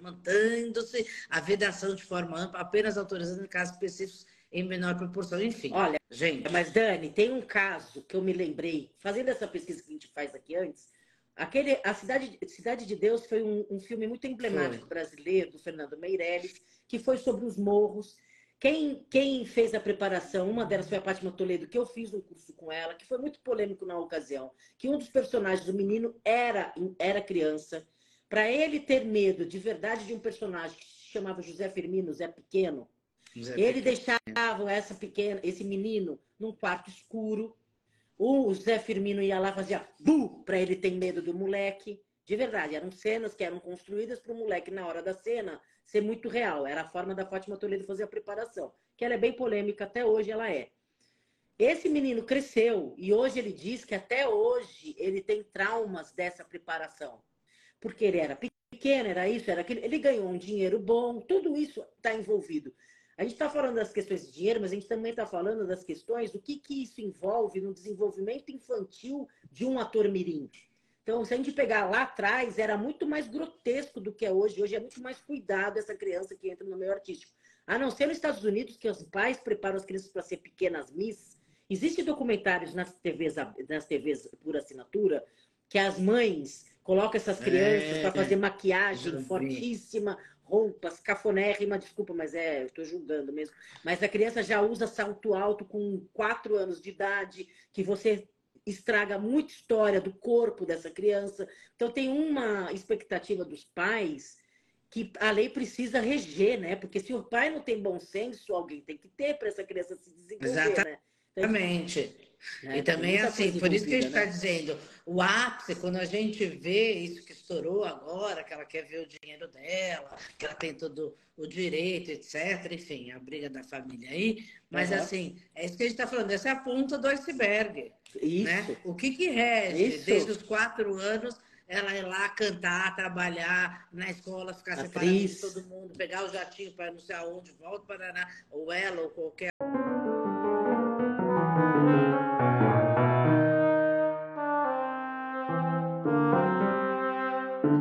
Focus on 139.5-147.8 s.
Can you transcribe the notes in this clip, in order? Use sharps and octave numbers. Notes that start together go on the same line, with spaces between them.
C#4
C4
B3 D4
A3
G3
G#3
B3
A#3
B3
F#3
B3
E3
D#3 B3
D3
C4
C#3
C#4
B2 C#4
A2
A#2 D#4
B2 E4
D#3 D#4
D4
C4
E3
D3 A#3
F#3 C4
G3
D3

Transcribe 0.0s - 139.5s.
mantendo-se a vedação de forma ampla, apenas autorizando em casos específicos em menor proporção, enfim. Olha, gente, mas Dani, tem um caso que eu me lembrei, fazendo essa pesquisa que a gente faz aqui antes, aquele, a Cidade, Cidade de Deus foi um, um filme muito emblemático foi. brasileiro, do Fernando Meirelles, que foi sobre os morros. Quem, quem fez a preparação, uma delas foi a Fátima Toledo, que eu fiz um curso com ela, que foi muito polêmico na ocasião, que um dos personagens do menino era, era criança. Para ele ter medo de verdade de um personagem que se chamava José Firmino, Zé Pequeno, José ele Pequeno. deixava essa pequena, esse menino num quarto escuro. O Zé Firmino ia lá fazia bu para ele ter medo do moleque. De verdade, eram cenas que eram construídas para o moleque na hora da cena ser muito real. Era a forma da Fátima Toledo fazer a preparação, que ela é bem polêmica, até hoje ela é. Esse menino cresceu e hoje ele diz que até hoje ele tem traumas dessa preparação. Porque ele era pequeno, era isso, era aquilo. Ele ganhou um dinheiro bom, tudo isso está envolvido. A gente está falando das questões de dinheiro, mas a gente também está falando das questões do que, que isso envolve no desenvolvimento infantil de um ator mirim. Então, se a gente pegar lá atrás, era muito mais grotesco do que é hoje. Hoje é muito mais cuidado essa criança que entra no meio artístico. A não ser nos Estados Unidos, que os pais preparam as crianças para ser pequenas miss. Existem documentários nas TVs, nas TVs por assinatura que as mães colocam essas crianças é, para fazer maquiagem fortíssima, roupas, cafonérrima, desculpa, mas é, eu estou julgando mesmo. Mas a criança já usa salto alto com quatro anos de idade, que você estraga muita história do corpo dessa criança. Então, tem uma expectativa dos pais que a lei precisa reger, né? Porque se o pai não tem bom senso, alguém tem que ter para essa criança se desenvolver, Exatamente. né? Exatamente. É, e também, assim, por isso que a gente está né? dizendo, o ápice, quando a gente vê isso que estourou agora, que ela quer ver o dinheiro dela, que ela tem todo o direito, etc. Enfim, a briga da família aí. Mas, uhum. assim, é isso que a gente está falando, essa é a ponta do iceberg. Isso. Né? O que, que rege isso. desde os quatro anos ela ir lá cantar, trabalhar na escola, ficar separada de todo mundo, pegar o jatinho para não sei aonde, volta para Paraná, ou ela, ou qualquer